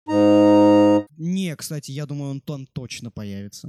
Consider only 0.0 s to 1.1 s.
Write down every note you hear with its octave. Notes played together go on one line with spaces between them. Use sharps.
G#2 D#4 A#5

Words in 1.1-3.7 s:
Не, кстати, я думаю, он там точно появится.